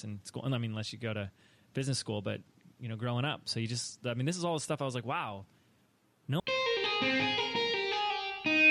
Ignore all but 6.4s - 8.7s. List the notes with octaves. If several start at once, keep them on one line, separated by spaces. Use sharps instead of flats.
C5
A#4
G4
G#4
C4
G#4
A#4
A#4
G4
G#4
G4
D#4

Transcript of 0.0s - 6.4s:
in school. I mean, unless you go to business school, but you know, growing up. So you just. I mean, this is all the stuff I was like, wow. No